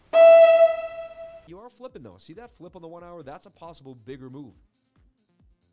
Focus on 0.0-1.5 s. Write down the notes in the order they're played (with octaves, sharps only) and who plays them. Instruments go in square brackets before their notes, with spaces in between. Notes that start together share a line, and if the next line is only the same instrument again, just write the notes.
[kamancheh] E5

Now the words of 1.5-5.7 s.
You are flipping though. See that flip on the one hour? That's a possible bigger move.